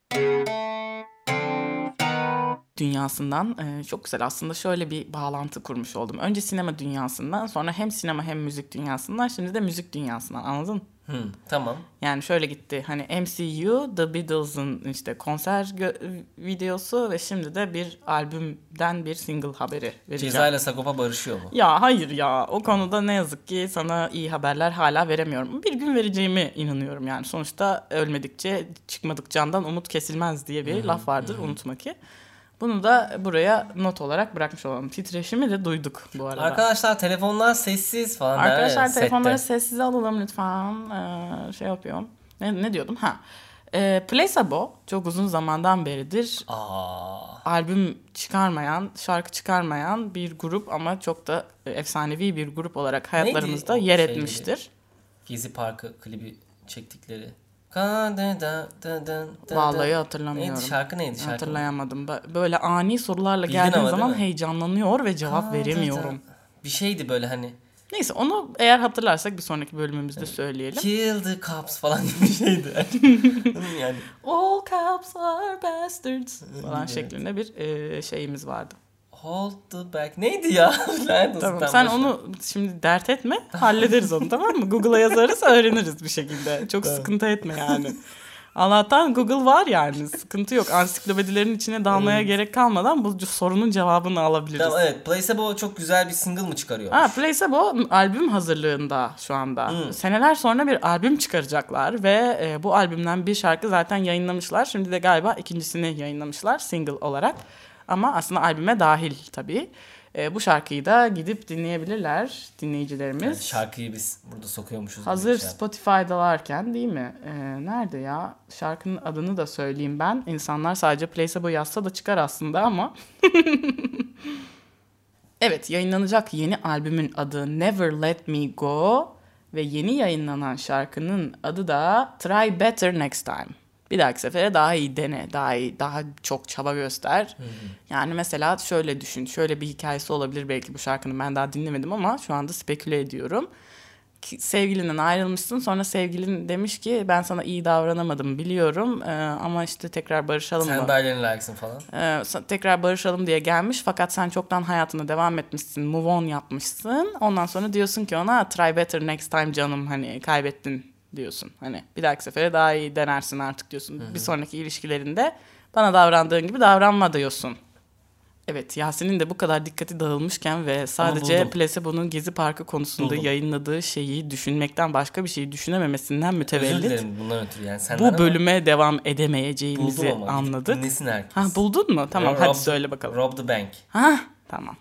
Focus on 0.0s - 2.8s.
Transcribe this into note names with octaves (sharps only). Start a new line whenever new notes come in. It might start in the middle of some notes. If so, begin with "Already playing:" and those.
C#3 B3
A3
D3 F3 C4
D#3 B3 B4 A#5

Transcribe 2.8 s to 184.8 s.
dünyasından e, çok güzel aslında şöyle bir bağlantı kurmuş oldum. Önce sinema dünyasından sonra hem sinema hem müzik dünyasından şimdi de müzik dünyasından anladın? Hı, tamam. Yani şöyle gitti hani MCU The Beatles'ın işte konser videosu ve şimdi de bir albümden bir single haberi vereceğim. Ceza ile Sagopa barışıyor mu? Ya hayır ya o konuda ne yazık ki sana iyi haberler hala veremiyorum. Bir gün vereceğime inanıyorum yani. Sonuçta ölmedikçe çıkmadık candan umut kesilmez diye bir laf vardır unutma ki. Bunu da buraya not olarak bırakmış olalım. Titreşimi de duyduk bu arada. Arkadaşlar telefonlar sessiz falan. Arkadaşlar sette. telefonları sessize alalım lütfen. Ee, şey yapıyorum. Ne, ne diyordum? Ha. Ee, Placebo çok uzun zamandan beridir Aa, albüm çıkarmayan, şarkı çıkarmayan bir grup ama çok da e, efsanevi bir grup olarak hayatlarımızda yer şeyleri? etmiştir. Gezi Parkı klibi çektikleri. Ka- da- da- da- da- da- Vallahi hatırlamıyorum. Neydi şarkı neydi şarkı? Hatırlayamadım. Bö- Böyle ani sorularla Bildin geldiğim ama zaman mi? heyecanlanıyor ve cevap veremiyorum. da. Bir şeydi böyle hani Neyse onu eğer hatırlarsak bir sonraki bölümümüzde söyleyelim. Kill the cops falan gibi bir şeydi. yani All cops are bastards falan Evet. şeklinde bir e, şeyimiz vardı. Hold the back neydi ya? Tamam sen onu şimdi dert etme. Hallederiz onu tamam mı? Google'a yazarız öğreniriz bir şekilde. Çok sıkıntı etme yani. Allah'tan Google var yani. Sıkıntı yok. Ansiklopedilerin içine dalmaya gerek kalmadan bu sorunun cevabını alabiliriz. Tamam evet Placebo çok güzel bir single mı çıkarıyor? Ha, Placebo albüm hazırlığında şu anda. Hmm. Seneler sonra bir albüm çıkaracaklar ve e, bu albümden bir şarkı zaten yayınlamışlar. Şimdi de galiba ikincisini yayınlamışlar single olarak. Ama aslında albüme dahil tabii. E, bu şarkıyı da gidip dinleyebilirler dinleyicilerimiz. Yani şarkıyı biz burada sokuyormuşuz. Hazır şey. Spotify'dalarken değil mi? Ee, nerede ya? Şarkının adını da söyleyeyim ben. İnsanlar sadece Placebo yazsa da çıkar aslında ama. evet yayınlanacak yeni albümün adı Never Let Me Go ve yeni yayınlanan şarkının adı da Try Better Next Time. Bir dahaki sefere daha iyi dene, daha iyi, daha çok çaba göster. Yani mesela şöyle düşün, şöyle bir hikayesi olabilir belki bu şarkının ben daha dinlemedim ama şu anda speküle ediyorum sevgilinden ayrılmışsın sonra sevgilin demiş ki ben sana iyi davranamadım biliyorum e, ama işte tekrar barışalım Sen mı? daha yeni layıksın falan. E, sa- tekrar barışalım diye gelmiş fakat sen çoktan hayatına devam etmişsin move on yapmışsın ondan sonra diyorsun ki ona try better next time canım hani kaybettin diyorsun hani bir dahaki sefere daha iyi denersin artık diyorsun bir sonraki ilişkilerinde bana davrandığın gibi davranma diyorsun. Evet Yasin'in de bu kadar dikkati dağılmışken ve sadece. Placebo'nun Gezi Parkı konusunda Buldum. yayınladığı şeyi düşünmekten başka bir şeyi düşünememesinden Özür mütevellit dilerim bundan ötürü yani senden bu bölüme devam edemeyeceğimizi buldum ama. anladık. Dinlesin herkes. Ha buldun mu? Tamam Rob hadi the- söyle bakalım. Rob the bank. Ha tamam.